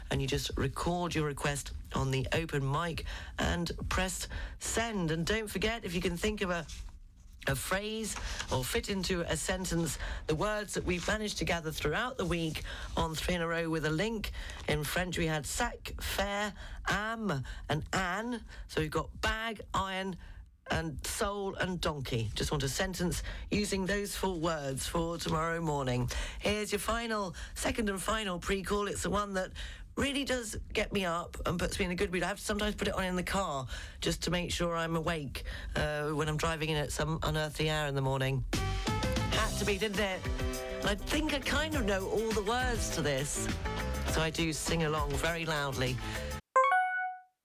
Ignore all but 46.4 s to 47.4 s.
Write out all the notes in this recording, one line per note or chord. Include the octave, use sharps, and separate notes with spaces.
C5
C#6
F#5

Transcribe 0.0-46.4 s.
and you just record your request on the open mic and press send. And don't forget, if you can think of a a phrase or fit into a sentence the words that we've managed to gather throughout the week on three in a row with a link. In French, we had sac, fair, am, and an. So we've got bag, iron, and soul and donkey. Just want a sentence using those four words for tomorrow morning. Here's your final, second and final pre-call. It's the one that really does get me up and puts me in a good mood. I have to sometimes put it on in the car just to make sure I'm awake uh, when I'm driving in at some unearthly hour in the morning. Had to be, didn't it? I think I kind of know all the words to this. So I do sing along very loudly.